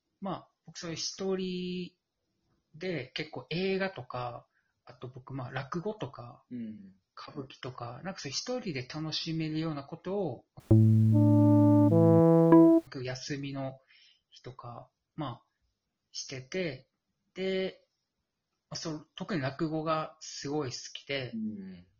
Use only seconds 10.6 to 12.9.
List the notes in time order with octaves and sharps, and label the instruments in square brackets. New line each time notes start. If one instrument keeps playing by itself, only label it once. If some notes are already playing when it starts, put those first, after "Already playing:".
[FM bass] A2
[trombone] D4
E3
[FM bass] E4